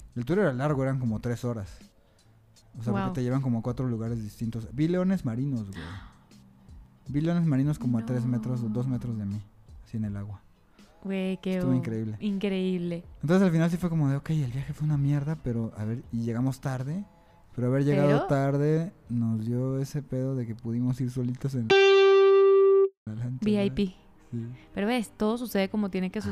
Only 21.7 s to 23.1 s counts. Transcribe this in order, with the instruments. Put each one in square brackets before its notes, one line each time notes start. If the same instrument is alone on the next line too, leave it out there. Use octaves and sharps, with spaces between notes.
[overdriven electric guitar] G4